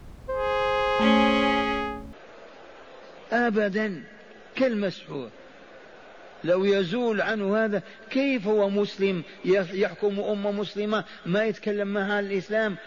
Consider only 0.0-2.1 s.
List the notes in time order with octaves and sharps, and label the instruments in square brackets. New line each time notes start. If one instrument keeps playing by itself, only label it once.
[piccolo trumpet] G#4 [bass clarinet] C5
[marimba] A3 [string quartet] C#4